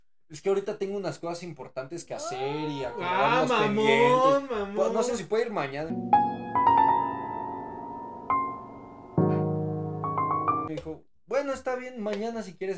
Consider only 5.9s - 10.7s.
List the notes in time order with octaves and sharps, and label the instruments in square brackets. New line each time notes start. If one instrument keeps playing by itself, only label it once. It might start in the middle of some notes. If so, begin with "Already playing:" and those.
Already playing: [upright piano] A#2 F#3 B3
G#5
B5
A#5
A5
A#5
C6
G#2 D#3 F#3
C#6
C6
C#6
D6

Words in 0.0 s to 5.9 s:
es que ahorita tengo unas cosas importantes que hacer y acomodar Ah, mamón, mamón. Pues, no sé si puede ir mañana.